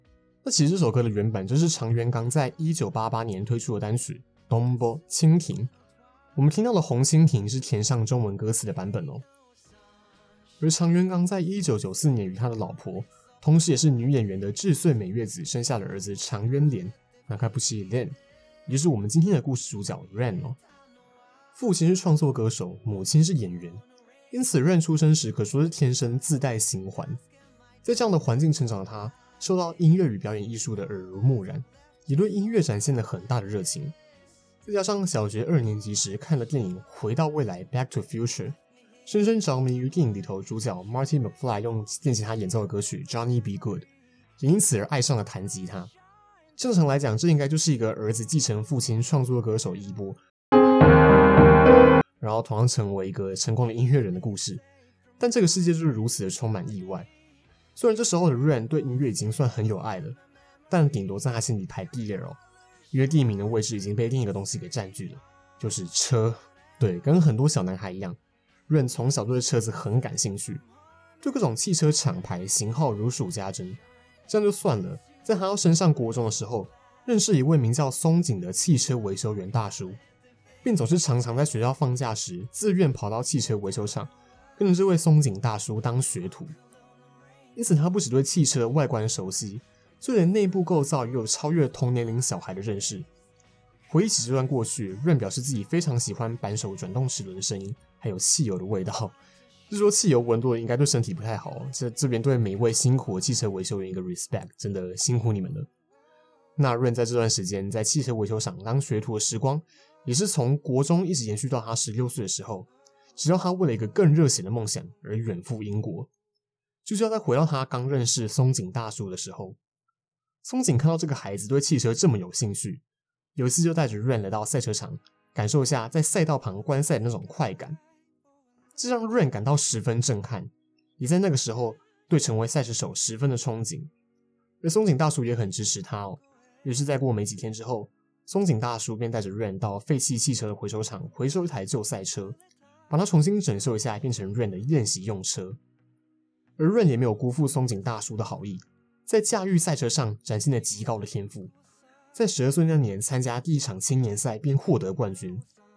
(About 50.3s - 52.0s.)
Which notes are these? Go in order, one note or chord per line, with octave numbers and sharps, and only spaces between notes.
C4 G#4
D#2
G3
D#2
C4 B4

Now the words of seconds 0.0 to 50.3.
那其实这首歌的原版就是长渊刚在一九八八年推出的单曲《东波蜻蜓》。我们听到的《红蜻蜓》是填上中文歌词的版本哦。而长渊刚在一九九四年与他的老婆，同时也是女演员的智穗美月子生下了儿子长渊廉。那开不起 Len，也就是我们今天的故事主角 Rain 哦。父亲是创作歌手，母亲是演员，因此 Rain 出生时可说是天生自带星环。在这样的环境成长的他，受到音乐与表演艺术的耳濡目染，也对音乐展现了很大的热情。再加上小学二年级时看了电影《回到未来》（Back to Future），深深着迷于电影里头主角 Marty McFly 用电吉他演奏的歌曲《Johnny Be Good》。也因此而爱上了弹吉他。正常来讲，这应该就是一个儿子继承父亲创作的歌手衣钵，